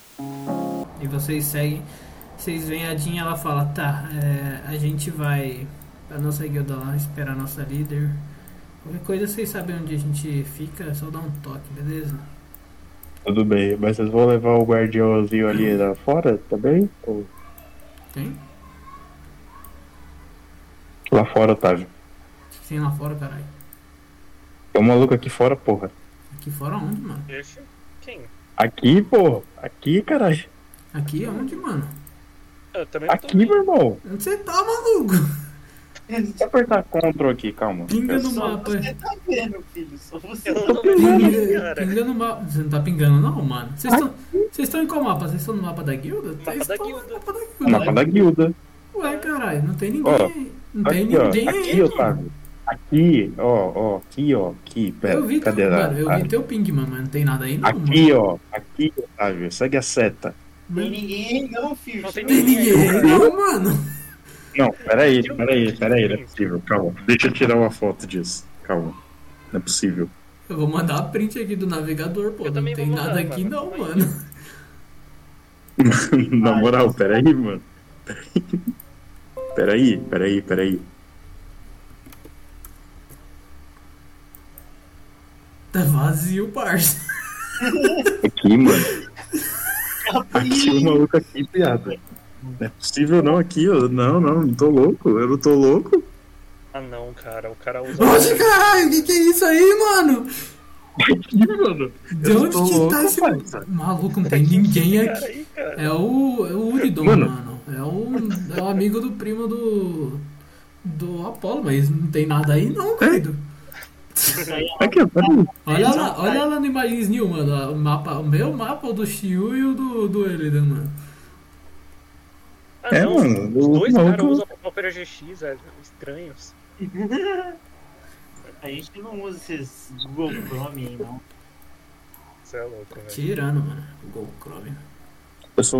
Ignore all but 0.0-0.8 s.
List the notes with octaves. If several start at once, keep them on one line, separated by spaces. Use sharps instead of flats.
C#3
F3 G#3 C#4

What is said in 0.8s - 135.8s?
E vocês seguem. Vocês veem a Jean ela fala: Tá, é, a gente vai pra nossa guilda lá esperar a nossa líder. Qualquer coisa vocês sabem onde a gente fica. É só dar um toque, beleza? Tudo bem, mas vocês vão levar o guardiãozinho ali lá fora também? Ou Tem? lá fora, Otávio? Tem lá fora, caralho. Tem um maluco aqui fora, porra. Aqui fora onde, mano? Deixa. Quem? Aqui, porra. Aqui, caralho. Aqui onde, mano? Eu também não tô Aqui, meu irmão. Onde você tá, maluco? Deixa eu apertar Ctrl aqui, calma. Pinga no Só mapa. você tá vendo, filho. Só você Eu tá tô vendo, Pinga, cara. pinga no mapa. Você não tá pingando, não, mano? Vocês estão. Em qual mapa? Vocês estão no mapa da guilda? Mapa Vocês da guilda. no mapa da O guilda. mapa da guilda. Ué, caralho, não tem ninguém. Ó, não tem Aqui, ó. ninguém Aqui, aí. Otávio. Aqui, ó, ó. Aqui, ó. Aqui, pera. Eu vi, teu, Cadê mano, eu vi teu ping, mano, mas não tem nada aí, não. Aqui, ó. Aqui, Otávio. Segue a seta. Tem ninguém, não, filho. Não tem Não tem ninguém aí, não, mano. Não, peraí, peraí, peraí. Não é possível, calma. Deixa eu tirar uma foto disso. Calma. Não é possível. Eu vou mandar a print aqui do navegador, pô. Eu Não tem nada mandar, aqui, mano. não, mano. Na moral, peraí, mano. Peraí, peraí, peraí. Tá vazio, parça. Aqui, mano. Aqui o maluco aqui, piada. Não é possível não aqui, ó. Não, não, não tô louco. Eu não tô louco. Ah não, cara, o cara usa. Oxe, caralho, que que é isso aí, mano? Aqui, mano. De Eu onde que louco, tá esse. parça. Maluco, não tem ninguém aqui. aí. É o, é o Uridon, Mano. mano. É o, é o amigo do primo do. do Apolo, mas não tem nada aí não, querido. Peraí. Olha lá, olha lá no Imagines New, mano. O, mapa, o meu mapa, o do Shiu e o do, do Elidan, mano. Ah, É, não, mano, Os dois maluco- caras usam Opera GX, velho. Estranhos. A gente não usa esses Google Chrome aí, não. Você é louco, velho. Tirando, mano. O Google Chrome. Eu sou